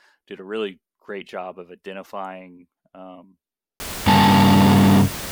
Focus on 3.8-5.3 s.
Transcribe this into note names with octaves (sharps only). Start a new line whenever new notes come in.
G2 C#3 G3 A#3 G#5 A5